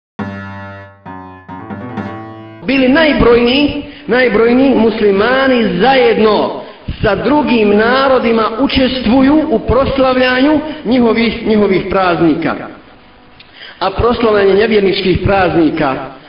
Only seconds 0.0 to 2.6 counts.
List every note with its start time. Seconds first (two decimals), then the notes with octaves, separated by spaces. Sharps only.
0.19 G2
1.06 F#2
1.49 F#2
1.59 A2
1.70 G2
1.81 B2
1.89 A2
1.97 G2
2.05 A2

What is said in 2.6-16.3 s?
bili najbrojniji, najbrojniji muslimani zajedno sa drugim narodima učestvuju u proslavljanju njihovih, njihovih praznika. A proslavljanje nevjerničkih praznika,